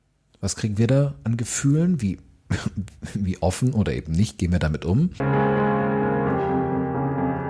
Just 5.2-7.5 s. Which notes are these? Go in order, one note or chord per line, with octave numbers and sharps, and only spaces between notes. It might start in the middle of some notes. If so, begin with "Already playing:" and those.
Already playing: D#2 C#3 G#3 C4
G#3
G#3
G#3
D#2
F2 G4
F2
F2
C#3
F2